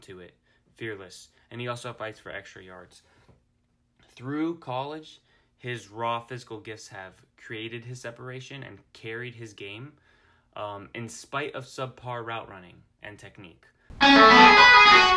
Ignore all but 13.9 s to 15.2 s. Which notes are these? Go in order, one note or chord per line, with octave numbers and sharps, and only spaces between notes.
C#4
A3
B3
A4
G#4
B4
G#4
G#4
F#4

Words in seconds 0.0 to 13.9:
to it. Fearless. And he also fights for extra yards. through college, his raw physical gifts have created his separation and carried his game um, in spite of subpar route running and technique,